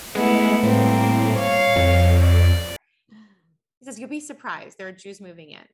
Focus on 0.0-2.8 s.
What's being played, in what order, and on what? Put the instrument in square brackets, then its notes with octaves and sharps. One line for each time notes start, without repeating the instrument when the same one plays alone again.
[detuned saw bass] G#3 [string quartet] A3 B3 E4
[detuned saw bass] A2 [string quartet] G3 A#3 C4
[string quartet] C#5 F5
[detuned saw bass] F2
[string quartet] D5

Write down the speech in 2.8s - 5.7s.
there. He says, You'll be surprised. There are Jews moving in.